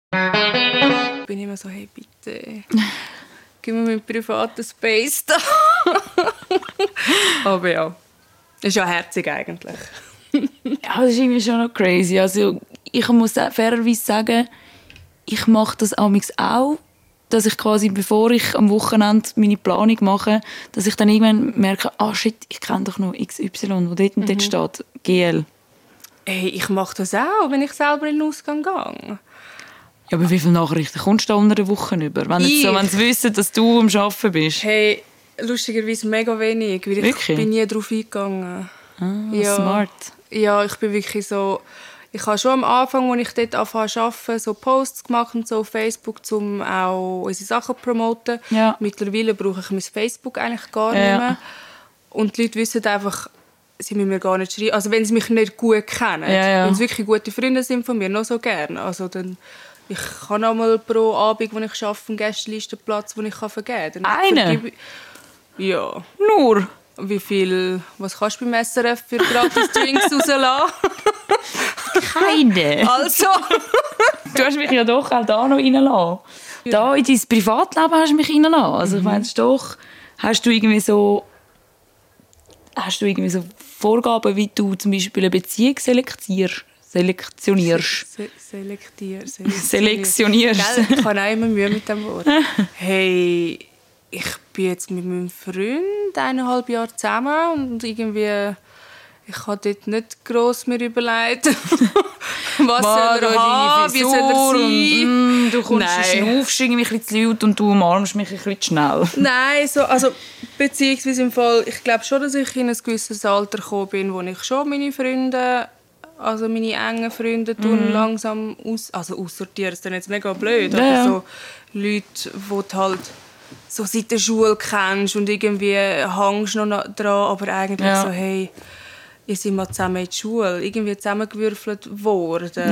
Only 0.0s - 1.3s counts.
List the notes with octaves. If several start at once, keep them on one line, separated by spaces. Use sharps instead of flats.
F#3
G#3
B3
B3
C#4
B3